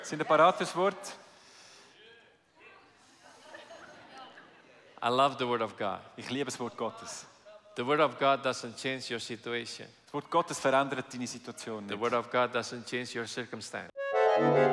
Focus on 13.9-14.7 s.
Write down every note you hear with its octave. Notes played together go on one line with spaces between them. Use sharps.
C#5
A4 C5 E5 F#5
D#5 G#5
D3 B3 E4 A4
G4 G#4 C5 F5 F#5